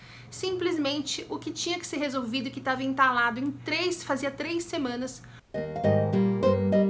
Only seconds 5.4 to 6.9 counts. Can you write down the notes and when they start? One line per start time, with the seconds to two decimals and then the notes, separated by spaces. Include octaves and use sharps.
5.54 D#2 D#3 A#3 D#5
5.76 F5
5.83 G#2 D#3 G3 A#3 D#5
6.13 A#2 G3 A#3
6.43 G2 G3 A#3 C5
6.72 G3 A#3 D#5